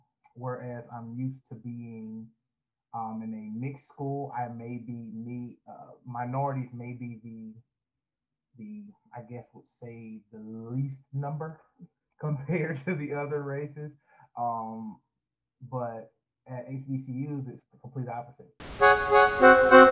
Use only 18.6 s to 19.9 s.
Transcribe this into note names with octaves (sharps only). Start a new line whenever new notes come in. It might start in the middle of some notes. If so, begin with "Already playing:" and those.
G#4 C#5 F#5
G#4 C#5 F#5
C4 F#4 C5 F#5
C4 F#4 C5 F#5